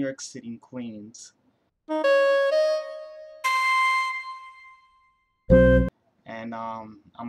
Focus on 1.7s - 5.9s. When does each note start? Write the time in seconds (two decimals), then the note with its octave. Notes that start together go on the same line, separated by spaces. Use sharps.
1.90 D#4
2.04 C#5
2.52 D#5
3.44 C6
5.50 B1 F#3 C4 C5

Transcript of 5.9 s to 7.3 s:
and um, I'm